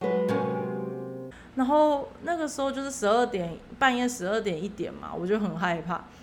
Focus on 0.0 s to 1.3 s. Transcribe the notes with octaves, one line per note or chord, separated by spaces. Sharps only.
F#3 G#3 B4
C3 A#3 C#4